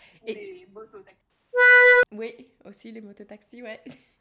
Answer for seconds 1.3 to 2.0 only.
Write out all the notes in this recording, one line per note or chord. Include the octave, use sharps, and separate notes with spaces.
B4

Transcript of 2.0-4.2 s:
Oui, aussi les mototaxis, ouais.